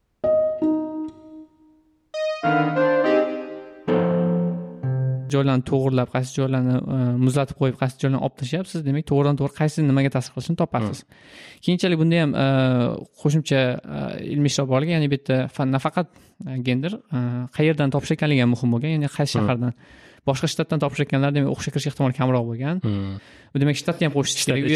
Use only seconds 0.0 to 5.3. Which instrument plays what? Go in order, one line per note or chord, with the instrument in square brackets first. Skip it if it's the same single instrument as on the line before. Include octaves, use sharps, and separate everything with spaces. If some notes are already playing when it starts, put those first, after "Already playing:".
[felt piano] D#5
D#4
[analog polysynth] D#5
[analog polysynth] D3 D#3 B3 [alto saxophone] F5
[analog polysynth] D4 [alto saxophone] C5
[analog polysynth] C4 G4 G#4 [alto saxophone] D#4
[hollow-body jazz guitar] F3 B3 D#4 A4 C5 C#5
C3